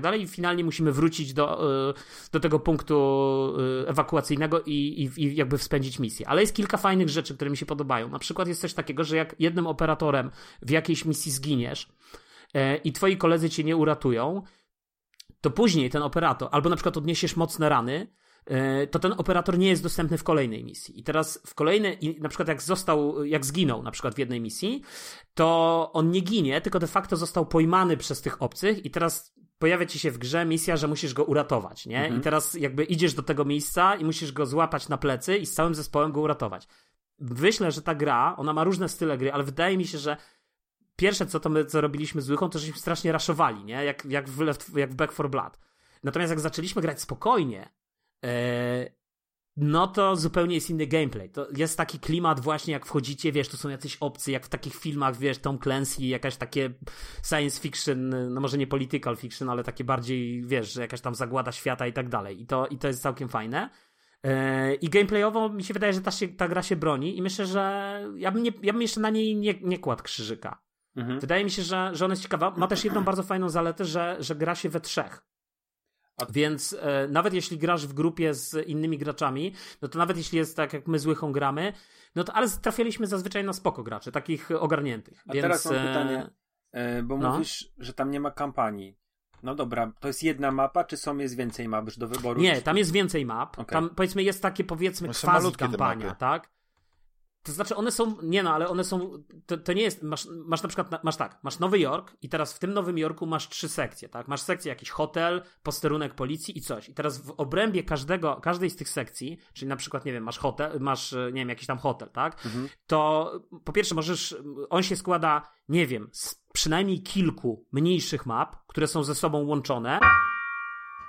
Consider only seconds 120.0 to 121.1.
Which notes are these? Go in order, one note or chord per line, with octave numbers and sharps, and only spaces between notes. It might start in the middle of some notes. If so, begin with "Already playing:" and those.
C#6 D6 F6 G6 A#6 D7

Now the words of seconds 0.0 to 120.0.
dalej i finalnie musimy wrócić do, y, do tego punktu y, ewakuacyjnego i, i, i jakby spędzić misję. Ale jest kilka fajnych rzeczy, które mi się podobają. Na przykład jest coś takiego, że jak jednym operatorem w jakiejś misji zginiesz e, i twoi koledzy cię nie uratują, to później ten operator, albo na przykład odniesiesz mocne rany, E, to ten operator nie jest dostępny w kolejnej misji. I teraz w kolejnej, na przykład jak został, jak zginął na przykład w jednej misji, to on nie ginie, tylko de facto został pojmany przez tych obcych i teraz pojawia ci się w grze misja, że musisz go uratować, nie? Mhm. I teraz jakby idziesz do tego miejsca i musisz go złapać na plecy i z całym zespołem go uratować. Myślę, że ta gra, ona ma różne style gry, ale wydaje mi się, że pierwsze, co to my, co robiliśmy z Łychą, to żeśmy strasznie raszowali, nie? Jak, jak, w, jak w Back 4 Blood. Natomiast jak zaczęliśmy grać spokojnie, E, no to zupełnie jest inny gameplay. To jest taki klimat właśnie jak wchodzicie, wiesz, to są jacyś obcy, jak w takich filmach, wiesz, Tom Clancy, jakaś takie science fiction, no może nie political fiction, ale takie bardziej, wiesz, że jakaś tam zagłada świata i tak dalej. I to, i to jest całkiem fajne. E, I gameplayowo mi się wydaje, że ta, się, ta gra się broni i myślę, że ja bym, nie, ja bym jeszcze na niej nie, nie kładł krzyżyka. Mhm. Wydaje mi się, że, że ona jest ciekawa. Ma też jedną bardzo fajną zaletę, że, że gra się we trzech. Więc e, nawet jeśli grasz w grupie z innymi graczami, no to nawet jeśli jest tak, jak my z Łychą gramy, no to ale trafialiśmy zazwyczaj na spoko graczy, takich ogarniętych. A Więc, teraz mam pytanie, e, bo no? mówisz, że tam nie ma kampanii. No dobra, to jest jedna mapa, czy są jest więcej map już do wyboru? Nie, tam jest więcej map. Okay. Tam powiedzmy jest takie powiedzmy no quasi kampania, tak? To znaczy one są, nie no, ale one są, to, to nie jest, masz, masz na przykład, masz tak, masz Nowy Jork i teraz w tym Nowym Jorku masz trzy sekcje, tak? Masz sekcję jakiś hotel, posterunek policji i coś. I teraz w obrębie każdego, każdej z tych sekcji, czyli na przykład, nie wiem, masz hotel, masz, nie wiem, jakiś tam hotel, tak? Mhm. To po pierwsze możesz, on się składa, nie wiem, z przynajmniej kilku mniejszych map, które są ze sobą łączone,